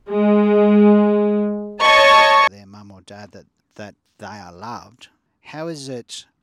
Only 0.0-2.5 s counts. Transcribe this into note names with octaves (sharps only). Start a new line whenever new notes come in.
G#3
C#5 D#5 A5 C#6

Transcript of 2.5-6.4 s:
their mum or dad that, that they are loved, how is it